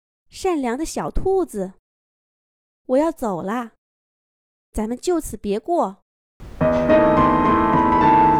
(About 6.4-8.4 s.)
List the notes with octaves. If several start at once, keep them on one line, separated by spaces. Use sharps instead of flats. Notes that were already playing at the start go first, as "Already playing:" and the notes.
E2 D#5
D#3 A3 E4 D#5
E2 C6
D#3 A3 E4 C6
E2 B5
B5
D#3 A3 E4 A5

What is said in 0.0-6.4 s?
善良的小兔子，我要走啦，咱们就此别过，